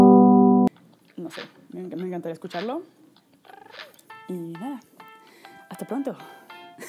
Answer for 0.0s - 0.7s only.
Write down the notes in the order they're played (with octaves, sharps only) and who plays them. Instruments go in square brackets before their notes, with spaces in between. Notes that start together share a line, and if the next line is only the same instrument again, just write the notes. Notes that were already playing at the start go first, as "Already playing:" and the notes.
Already playing: [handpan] G3 B3